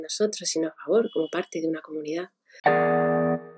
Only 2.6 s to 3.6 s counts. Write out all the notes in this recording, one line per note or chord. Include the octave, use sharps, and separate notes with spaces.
E2 G#4 A#4 D5 F#5